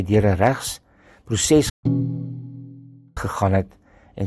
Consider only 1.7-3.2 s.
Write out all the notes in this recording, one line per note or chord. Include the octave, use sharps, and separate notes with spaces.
B2 E3 C#4